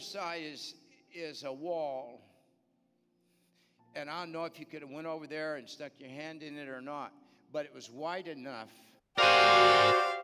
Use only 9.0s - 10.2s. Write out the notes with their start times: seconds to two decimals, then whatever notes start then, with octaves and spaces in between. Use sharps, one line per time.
9.18 F#4 G4 A#4 C5 D5 F5 G#5